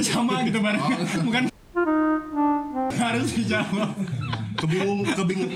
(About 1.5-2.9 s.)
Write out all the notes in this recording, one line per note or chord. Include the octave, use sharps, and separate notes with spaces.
F4
D#4
D4
C4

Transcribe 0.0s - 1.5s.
sama gitu bareng. Bukan